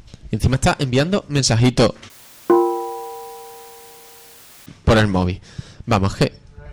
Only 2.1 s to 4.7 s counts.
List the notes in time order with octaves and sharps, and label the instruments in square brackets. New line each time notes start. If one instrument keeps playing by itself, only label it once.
[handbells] F4 [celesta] A#4 G5 B5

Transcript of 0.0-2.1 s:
Y encima está enviando mensajitos